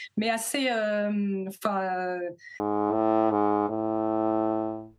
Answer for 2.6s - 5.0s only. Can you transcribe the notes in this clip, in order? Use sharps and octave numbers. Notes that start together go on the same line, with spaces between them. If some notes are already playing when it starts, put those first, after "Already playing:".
Already playing: G#2
A2
G#2
A2